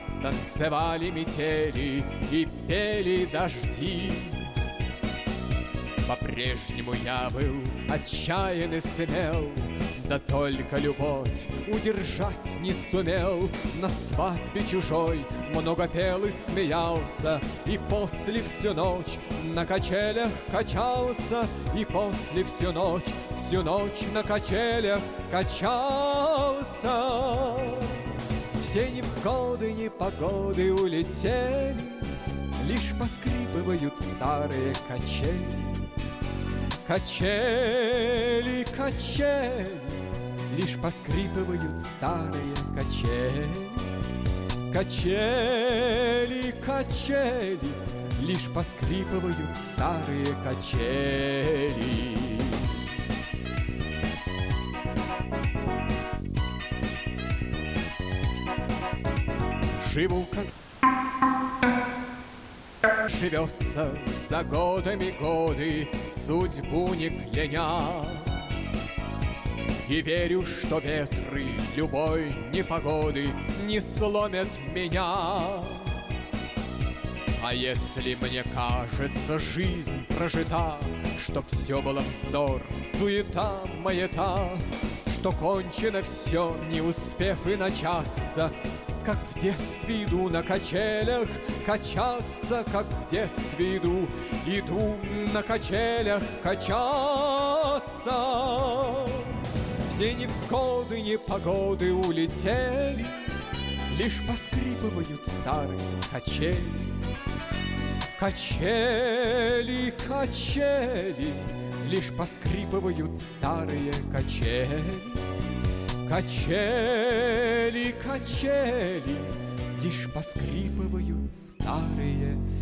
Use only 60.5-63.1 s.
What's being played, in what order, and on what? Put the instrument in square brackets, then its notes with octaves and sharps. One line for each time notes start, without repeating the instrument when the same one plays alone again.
[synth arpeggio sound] C4
C4
B3
A3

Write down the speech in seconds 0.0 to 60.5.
танцевали метели и пели дожди. По-прежнему я был отчаян и смел, Да только любовь удержать не сумел. На свадьбе чужой много пел и смеялся, И после всю ночь на качелях качался, И после всю ночь, всю ночь на качелях качался. Все невзгоды, непогоды улетели, Лишь поскрипывают старые качели. Качели, качели, лишь поскрипывают старые качели. Качели, качели, лишь поскрипывают старые качели. Живу, как